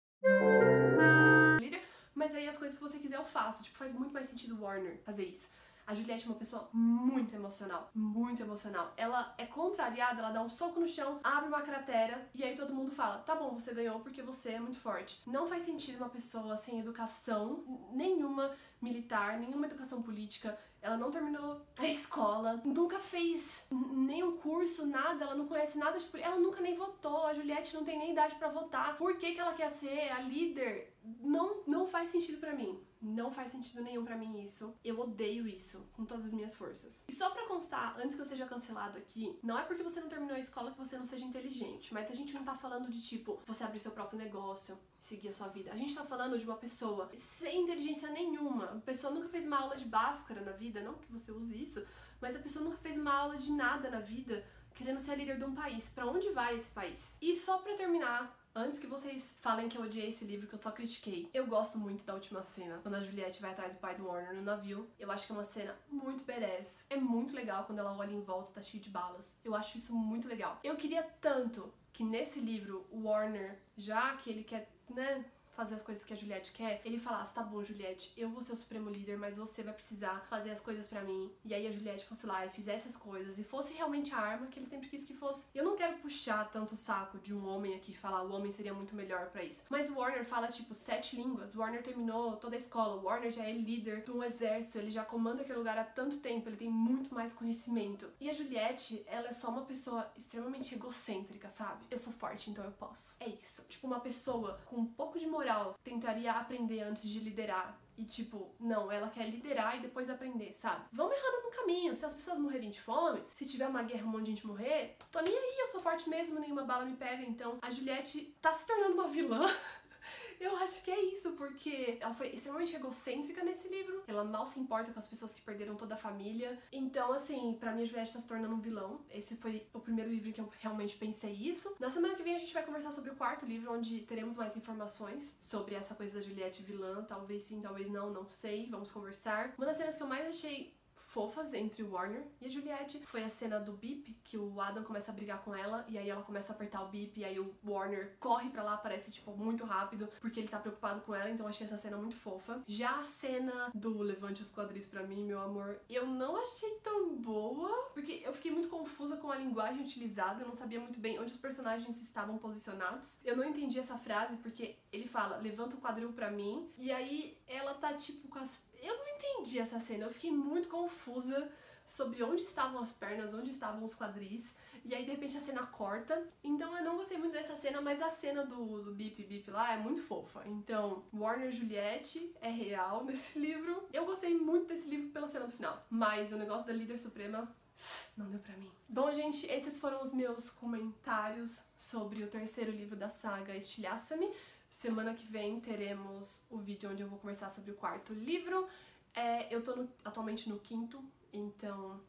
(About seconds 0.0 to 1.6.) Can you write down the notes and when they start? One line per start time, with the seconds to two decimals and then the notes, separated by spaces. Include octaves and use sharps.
0.23 G3 C5
0.41 D2
0.59 C3 A#4
0.77 D2
0.95 C3 D#4
1.13 D2
1.31 C3